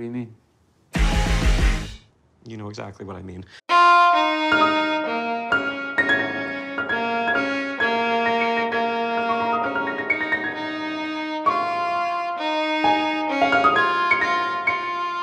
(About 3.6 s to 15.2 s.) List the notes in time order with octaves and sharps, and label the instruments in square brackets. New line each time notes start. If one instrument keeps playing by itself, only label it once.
[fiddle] F4
D#4
[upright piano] F6
D#6
[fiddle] A#3
[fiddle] C#4 [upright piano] F6
[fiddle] C#4 [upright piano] A#6
[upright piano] G#6
A#6
F6
[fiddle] A#3 [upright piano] G#6
[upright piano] G#6
[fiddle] C#4 [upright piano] F6
[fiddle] A#3 [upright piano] G#6
[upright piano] A#6
C#7
A#6
[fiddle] A#3 [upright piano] G#6
[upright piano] F6
C#6
A#5
D#6
[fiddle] C#4 [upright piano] F6
[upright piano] F6
A#6
A#6
[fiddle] D#4 [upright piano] C#7
[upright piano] A#6
A#6
G#6
[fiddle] D#4
[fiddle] F4 [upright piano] C#6
[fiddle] D#4
[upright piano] G#5
[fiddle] C#4
[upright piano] F5
F6
D#6
[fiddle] F4 [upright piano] G#6
[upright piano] C#7
[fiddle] F4 [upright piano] A#6
[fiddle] F4 [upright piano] C#7